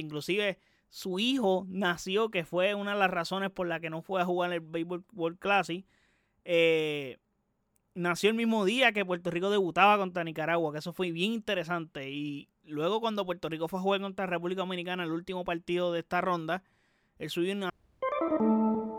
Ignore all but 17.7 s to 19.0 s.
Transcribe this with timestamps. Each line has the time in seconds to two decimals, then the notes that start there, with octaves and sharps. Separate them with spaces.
18.02 C5
18.12 D5
18.21 E4
18.31 D#4
18.40 A3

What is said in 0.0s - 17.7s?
Inclusive su hijo nació, que fue una de las razones por las que no fue a jugar el Baseball World Classic. Eh, nació el mismo día que Puerto Rico debutaba contra Nicaragua, que eso fue bien interesante. Y luego cuando Puerto Rico fue a jugar contra República Dominicana, el último partido de esta ronda, él subió